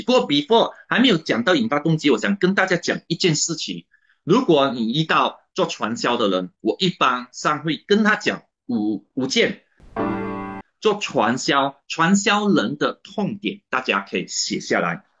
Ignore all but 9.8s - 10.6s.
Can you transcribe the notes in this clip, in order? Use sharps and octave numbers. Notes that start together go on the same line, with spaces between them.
A2 G3 D4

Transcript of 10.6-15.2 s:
做传销传销人的痛点，大家可以写下来。